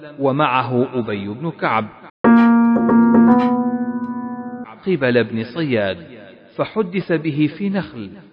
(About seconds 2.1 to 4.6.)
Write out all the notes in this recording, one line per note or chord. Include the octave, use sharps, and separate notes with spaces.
A#3
A#3
A#3
A#3
B3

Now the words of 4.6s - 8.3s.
قبل ابن صياد فحدث به في نخل